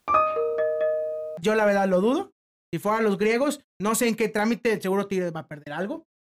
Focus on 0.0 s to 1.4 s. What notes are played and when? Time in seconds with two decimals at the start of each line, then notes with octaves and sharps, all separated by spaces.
0.08 D6
0.14 D#5 D#6
0.36 A#4
0.58 D#5
0.81 D#5